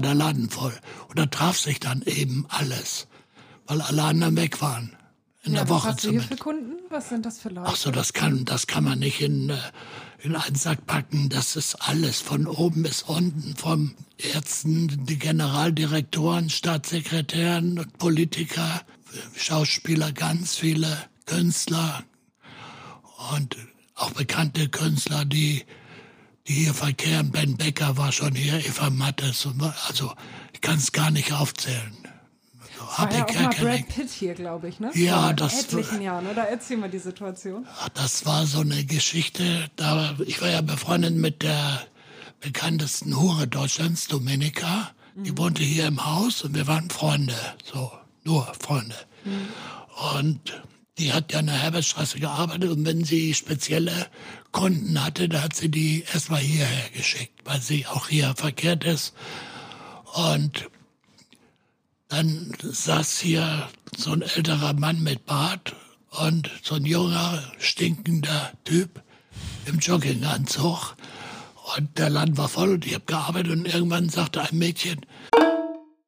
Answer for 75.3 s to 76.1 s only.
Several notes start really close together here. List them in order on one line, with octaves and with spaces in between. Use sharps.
A#4 D#4 E4